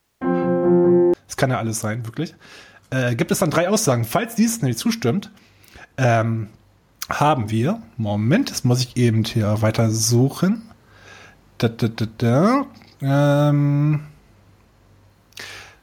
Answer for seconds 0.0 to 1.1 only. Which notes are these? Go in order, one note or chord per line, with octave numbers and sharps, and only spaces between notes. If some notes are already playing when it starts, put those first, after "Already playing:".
F3 C4
F3
F3
F3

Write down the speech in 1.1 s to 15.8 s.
Das kann ja alles sein, wirklich. Äh, gibt es dann drei Aussagen. Falls dies nicht zustimmt, ähm, haben wir, Moment, das muss ich eben hier weiter suchen. Da, da, da, da, ähm,